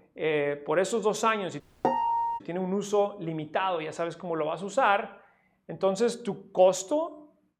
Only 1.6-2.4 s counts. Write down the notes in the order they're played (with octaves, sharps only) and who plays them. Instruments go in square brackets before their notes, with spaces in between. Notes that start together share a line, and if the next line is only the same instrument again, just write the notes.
[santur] A#5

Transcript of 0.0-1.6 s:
eh, por esos dos años y